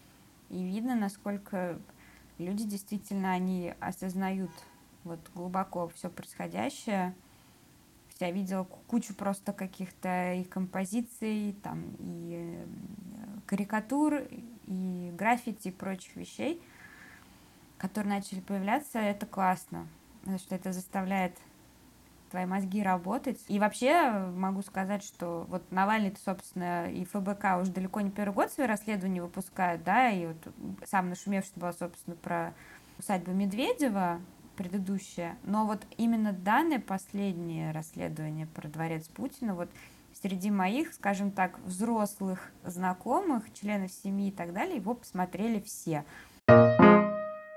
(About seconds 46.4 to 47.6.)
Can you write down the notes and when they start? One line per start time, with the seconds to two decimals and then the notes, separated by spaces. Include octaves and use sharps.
46.48 A#2 D#5
46.79 F3 G#3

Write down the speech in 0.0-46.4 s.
и видно, насколько люди действительно, они осознают вот глубоко все происходящее. Я видела кучу просто каких-то и композиций, там, и э, карикатур, и граффити, и прочих вещей, которые начали появляться. Это классно, потому что это заставляет твои мозги работать. И вообще могу сказать, что вот Навальный, собственно, и ФБК уже далеко не первый год свои расследования выпускают, да, и вот сам нашумевший была, собственно, про усадьбу Медведева, предыдущее. Но вот именно данное последнее расследование про дворец Путина, вот среди моих, скажем так, взрослых знакомых, членов семьи и так далее, его посмотрели все.